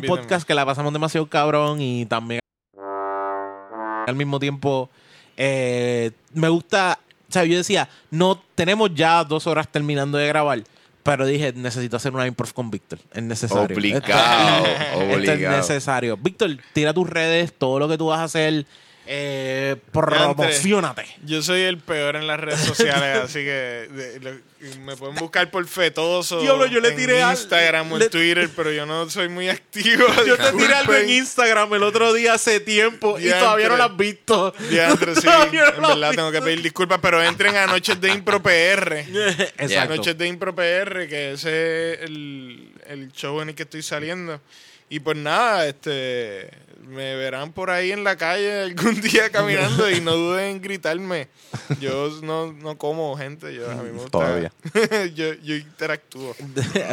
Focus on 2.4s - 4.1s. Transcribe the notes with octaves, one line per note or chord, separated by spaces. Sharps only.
G2
A2